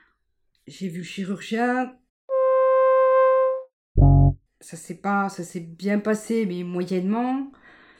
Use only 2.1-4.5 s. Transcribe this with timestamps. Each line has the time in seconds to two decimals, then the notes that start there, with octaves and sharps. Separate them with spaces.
2.31 C5
3.97 F#1 C#3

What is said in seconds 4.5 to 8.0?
Ça s'est pas, ça s'est bien passé, mais moyennement.